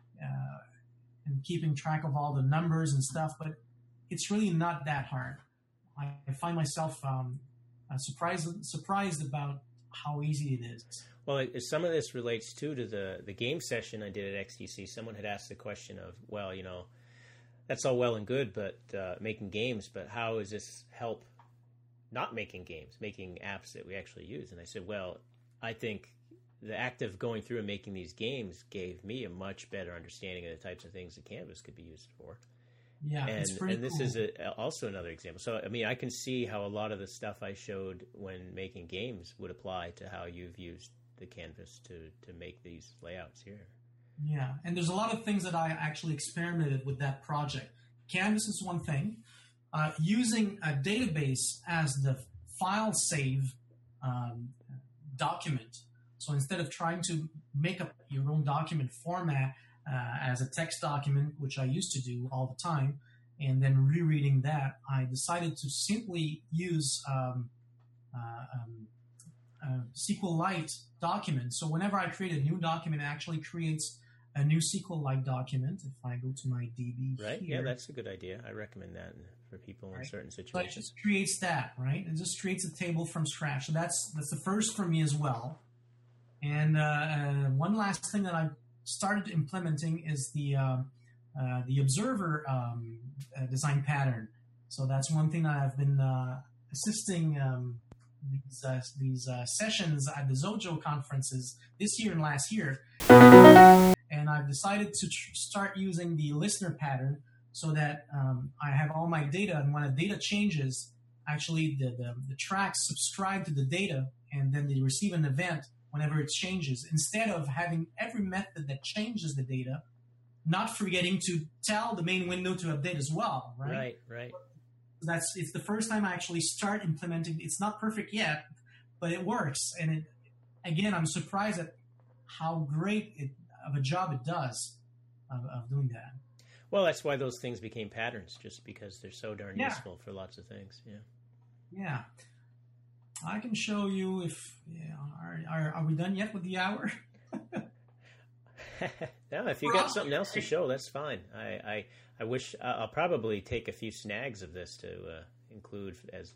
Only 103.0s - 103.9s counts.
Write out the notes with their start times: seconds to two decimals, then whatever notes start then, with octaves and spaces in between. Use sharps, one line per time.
103.10 B2 B3
103.21 B3
103.32 F#3 B3
103.44 D#4
103.56 F#3 F#4